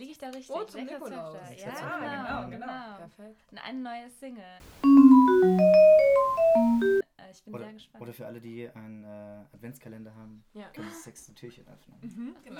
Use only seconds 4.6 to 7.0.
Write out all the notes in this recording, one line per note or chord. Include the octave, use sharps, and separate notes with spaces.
C#4
C4
B5
F#4
F#3
D#5
D#5
C#5
C6
E5
A#3
G4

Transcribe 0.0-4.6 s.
Liege ich da richtig? Oh, zum 6.12.. Nikolaus. Ja, Ah, genau, genau, genau. Perfekt. Eine neue Single.